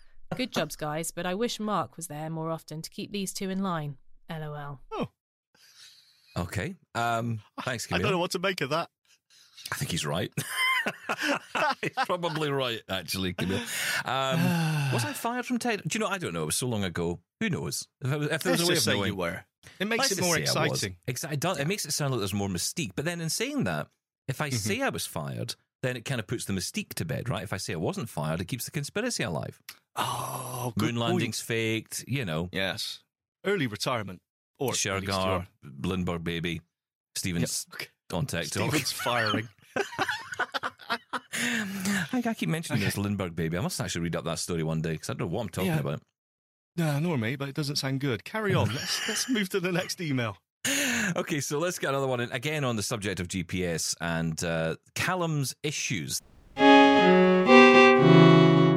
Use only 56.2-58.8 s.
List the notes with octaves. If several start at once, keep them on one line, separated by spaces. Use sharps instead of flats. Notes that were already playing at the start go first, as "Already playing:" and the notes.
C#4 G#4 D#5
F#3
B3 G4 C5
C#3 E3 F#4